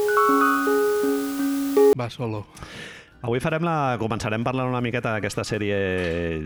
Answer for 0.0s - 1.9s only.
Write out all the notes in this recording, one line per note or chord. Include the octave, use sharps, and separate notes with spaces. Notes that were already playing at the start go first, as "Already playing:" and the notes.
Already playing: G#4
F#6
C#6 E6
C#4
D#6 F#6
G#4
C#4
C#4
G#4